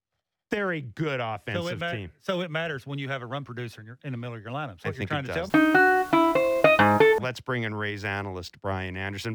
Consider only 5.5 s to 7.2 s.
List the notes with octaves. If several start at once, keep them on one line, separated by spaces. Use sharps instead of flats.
D#4
F#4
E4
C5
D#5
G#2
A4